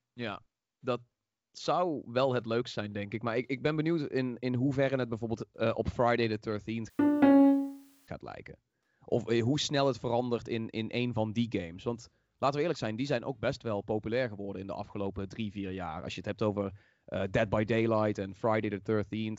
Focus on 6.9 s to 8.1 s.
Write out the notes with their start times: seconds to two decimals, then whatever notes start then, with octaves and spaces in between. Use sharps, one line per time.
6.99 D4
7.22 C#4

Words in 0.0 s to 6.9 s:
Ja, dat zou wel het leukst zijn, denk ik. Maar ik, ik ben benieuwd in, in hoeverre het bijvoorbeeld eh, op Friday the 13th